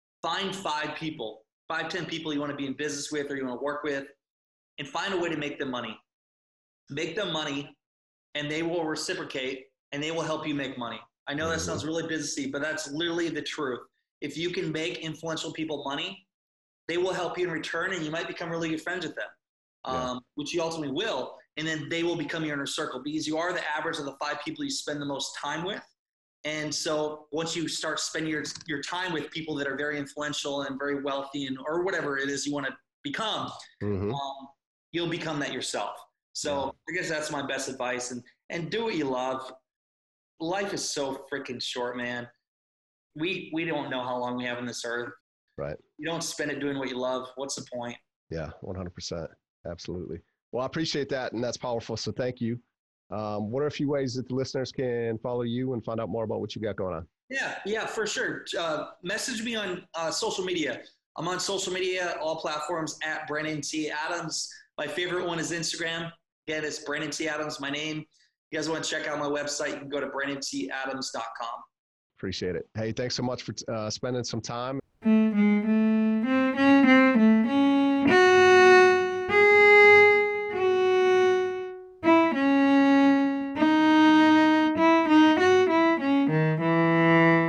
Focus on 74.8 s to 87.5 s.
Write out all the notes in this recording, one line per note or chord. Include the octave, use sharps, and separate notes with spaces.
A3
G#3
A3
C4
C#4
C4
A3
C#4
F#4
G#4
F#4
E4
C#4
D#4
E4
D#4
F#4
E4
C#4
D#3
E3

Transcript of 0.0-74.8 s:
find five people, five, ten people you want to be in business with or you want to work with, and find a way to make them money. Make them money, and they will reciprocate and they will help you make money. I know that Mhm. sounds really businessy, but that's literally the truth. If you can make influential people money, they will help you in return, and you might become really good friends with them, Yeah. um, which you ultimately will. And then they will become your inner circle because you are the average of the five people you spend the most time with. And so once you start spending your, your time with people that are very influential and very wealthy and or whatever it is you want to become, Mhm. um, you'll become that yourself. So I guess that's my best advice. And and do what you love. Life is so freaking short, man. We we don't know how long we have on this earth. Right. You don't spend it doing what you love. What's the point? Yeah, 100%. Absolutely. Well, I appreciate that. And that's powerful. So thank you. Um, what are a few ways that the listeners can follow you and find out more about what you got going on? Yeah, yeah, for sure. Uh, message me on uh, social media. I'm on social media, all platforms at Brandon T. Adams. My favorite one is Instagram. Again, it's Brandon T. Adams, my name. If you guys want to check out my website, you can go to brandonTadams.com. Appreciate it. Hey, thanks so much for uh, spending some time.